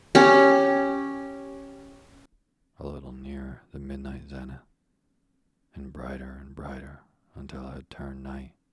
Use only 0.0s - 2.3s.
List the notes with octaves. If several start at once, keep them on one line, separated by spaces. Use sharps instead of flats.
C#4 G4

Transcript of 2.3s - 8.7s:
a little nearer the midnight zenith, and brighter and brighter until it had turned night